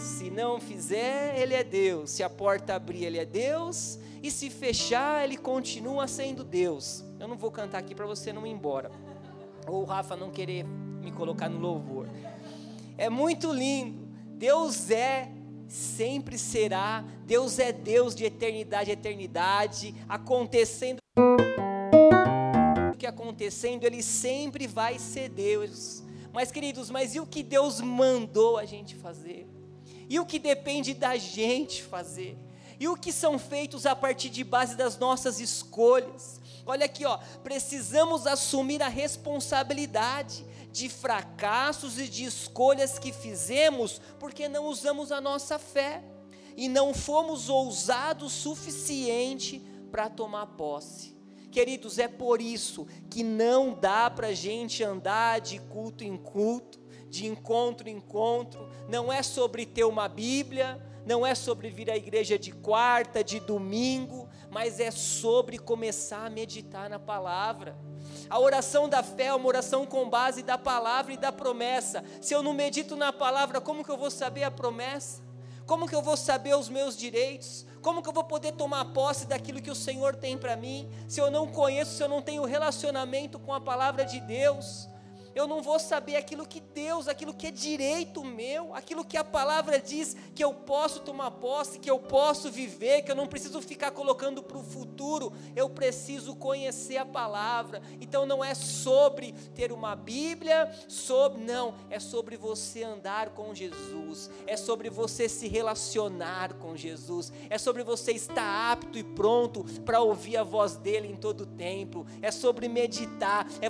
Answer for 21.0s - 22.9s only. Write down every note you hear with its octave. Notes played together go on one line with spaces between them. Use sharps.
B3
C5
G3
D#4
F#4
C3
D#2
F2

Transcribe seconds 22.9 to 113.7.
o que acontecendo, Ele sempre vai ser Deus. Mas, queridos, mas e o que Deus mandou a gente fazer? E o que depende da gente fazer? E o que são feitos a partir de base das nossas escolhas? Olha aqui, ó, precisamos assumir a responsabilidade de fracassos e de escolhas que fizemos porque não usamos a nossa fé e não fomos ousados suficiente para tomar posse. Queridos, é por isso que não dá para a gente andar de culto em culto, de encontro em encontro, não é sobre ter uma Bíblia, não é sobre vir à igreja de quarta, de domingo, mas é sobre começar a meditar na palavra. A oração da fé é uma oração com base da palavra e da promessa. Se eu não medito na palavra, como que eu vou saber a promessa? Como que eu vou saber os meus direitos? Como que eu vou poder tomar posse daquilo que o Senhor tem para mim? Se eu não conheço, se eu não tenho relacionamento com a palavra de Deus? Eu não vou saber aquilo que Deus, aquilo que é direito meu, aquilo que a palavra diz que eu posso tomar posse, que eu posso viver, que eu não preciso ficar colocando para o futuro, eu preciso conhecer a palavra. Então não é sobre ter uma Bíblia, sobre não, é sobre você andar com Jesus, é sobre você se relacionar com Jesus, é sobre você estar apto e pronto para ouvir a voz dele em todo o tempo, é sobre meditar, é